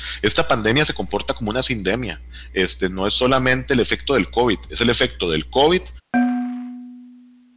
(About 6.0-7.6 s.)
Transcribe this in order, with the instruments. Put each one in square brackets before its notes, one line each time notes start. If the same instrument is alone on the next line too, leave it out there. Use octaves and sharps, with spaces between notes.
[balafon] B3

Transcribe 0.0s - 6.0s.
Esta pandemia se comporta como una sindemia. Este, no es solamente el efecto del COVID, es el efecto del COVID